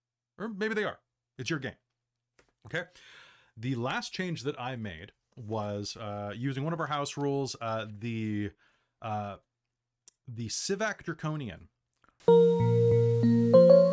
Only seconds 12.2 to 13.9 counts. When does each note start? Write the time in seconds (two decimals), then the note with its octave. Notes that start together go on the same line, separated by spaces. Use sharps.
12.28 F3 A#4
12.60 A#2
12.91 A#2
13.23 A#3
13.54 F3 C5
13.70 C#5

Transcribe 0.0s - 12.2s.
Or maybe they are. It's your game. Okay. The last change that I made was uh, using one of our house rules, uh, the uh, the Sivak Draconian